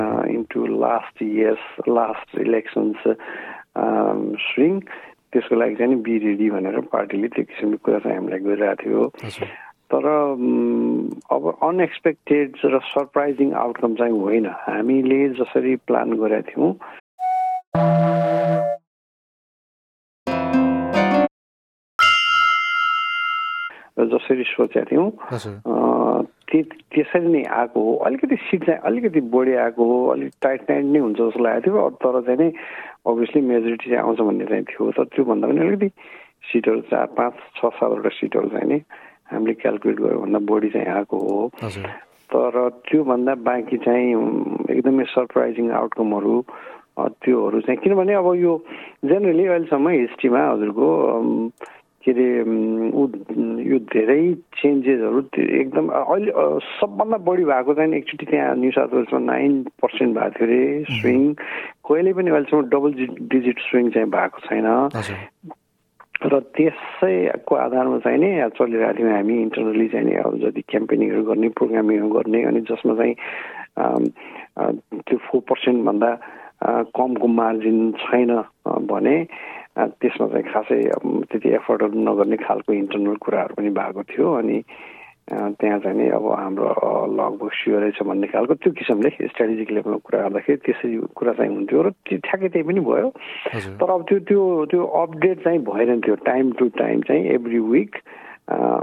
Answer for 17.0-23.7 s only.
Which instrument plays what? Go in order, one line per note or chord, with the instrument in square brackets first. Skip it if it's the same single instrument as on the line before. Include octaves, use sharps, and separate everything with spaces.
[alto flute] F#5
[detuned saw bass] E3 [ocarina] D5 [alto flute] F5
[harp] F2 E3
C4
G3 D#4 F4 D5 F#5
C#4 D4
[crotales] E6 F6 C7 F7